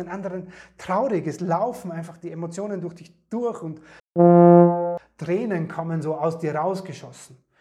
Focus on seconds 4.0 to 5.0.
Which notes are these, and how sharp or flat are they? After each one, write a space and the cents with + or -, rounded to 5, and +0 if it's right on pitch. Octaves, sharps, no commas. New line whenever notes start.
F3 -15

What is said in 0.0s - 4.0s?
den anderen trauriges Laufen, einfach die Emotionen durch dich durch und